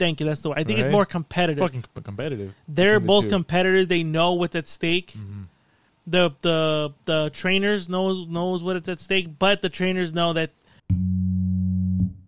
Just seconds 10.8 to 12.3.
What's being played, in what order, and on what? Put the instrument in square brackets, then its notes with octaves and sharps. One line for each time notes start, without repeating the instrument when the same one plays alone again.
[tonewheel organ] F#2